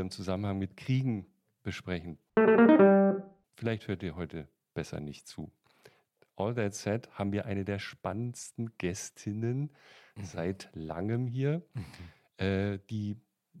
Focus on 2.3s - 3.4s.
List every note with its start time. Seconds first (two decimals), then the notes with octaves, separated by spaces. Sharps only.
2.37 A3
2.48 A3
2.58 A#3
2.69 D#4
2.79 G3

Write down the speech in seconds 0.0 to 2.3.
im Zusammenhang mit Kriegen besprechen.